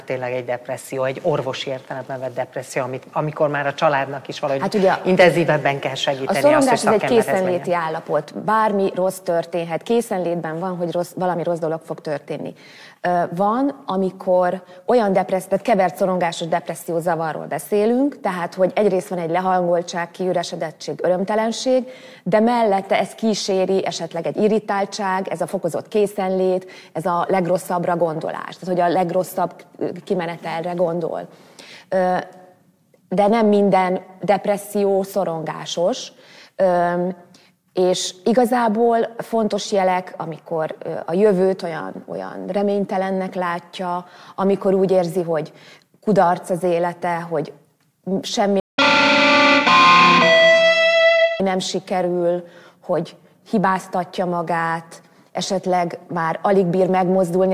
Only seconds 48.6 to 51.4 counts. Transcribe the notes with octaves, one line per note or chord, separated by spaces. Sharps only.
C#4 D4
F3 B3
E5